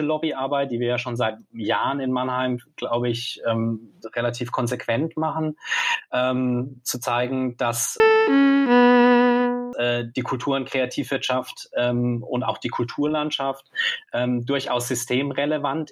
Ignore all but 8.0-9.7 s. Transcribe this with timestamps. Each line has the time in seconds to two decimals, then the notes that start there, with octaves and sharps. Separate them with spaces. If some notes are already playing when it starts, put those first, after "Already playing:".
Already playing: A4
8.30 C#4
8.69 B3